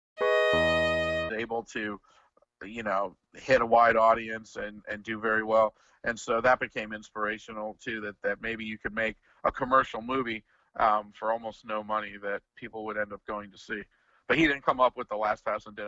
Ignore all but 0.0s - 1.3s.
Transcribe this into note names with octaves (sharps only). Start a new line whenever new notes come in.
G#4 B4 D#5 C#6
E2